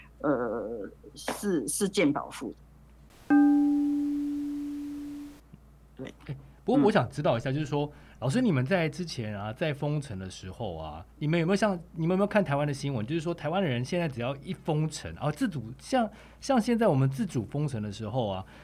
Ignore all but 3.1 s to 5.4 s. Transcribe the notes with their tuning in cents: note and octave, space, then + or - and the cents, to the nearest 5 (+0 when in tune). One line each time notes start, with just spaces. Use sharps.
D4 -25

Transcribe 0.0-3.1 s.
呃，是是健保付